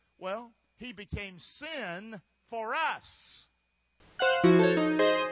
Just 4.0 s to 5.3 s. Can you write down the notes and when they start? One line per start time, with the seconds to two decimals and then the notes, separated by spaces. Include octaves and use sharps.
4.19 C5 F5 F#5 F#6
4.44 F3 E4 F#4
4.59 A4 C5 C#5
4.77 D#4
4.99 G#4 C5 D#5 C6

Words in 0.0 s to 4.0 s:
Well, he became sin for us